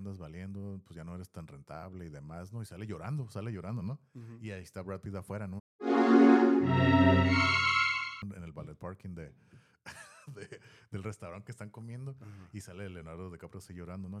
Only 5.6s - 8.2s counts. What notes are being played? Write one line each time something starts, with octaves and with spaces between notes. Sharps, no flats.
A#3 C#4 F4 F#4 G#4
F#2 C3 E5 A#5
C6 C#6 E6 F6 C7 C#7